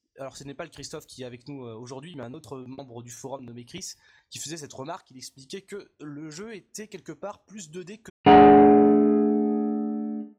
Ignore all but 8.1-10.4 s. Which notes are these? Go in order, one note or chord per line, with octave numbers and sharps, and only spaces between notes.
A3 D4 G#4 F#5 A#5